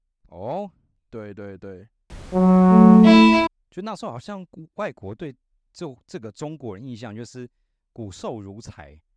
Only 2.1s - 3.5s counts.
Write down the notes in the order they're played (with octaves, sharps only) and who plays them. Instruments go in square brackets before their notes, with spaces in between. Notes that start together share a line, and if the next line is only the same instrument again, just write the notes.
[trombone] F#3
[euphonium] A3
[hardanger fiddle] E4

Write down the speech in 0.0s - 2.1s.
哦，对对对，